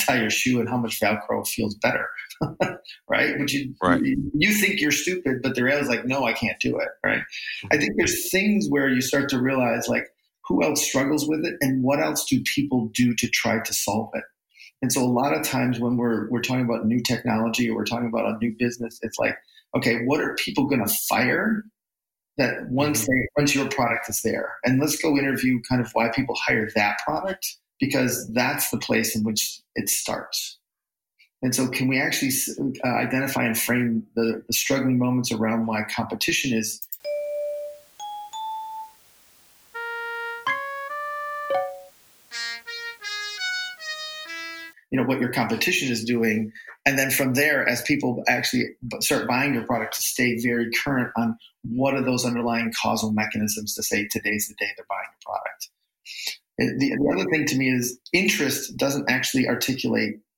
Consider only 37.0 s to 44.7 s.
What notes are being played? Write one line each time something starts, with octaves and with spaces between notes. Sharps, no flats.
D5
G#5
A5
A#4
C#5 C6 G#6 C7
D5
C#5 F#5
A#3
A#4
G#4
F#5
D#5
E4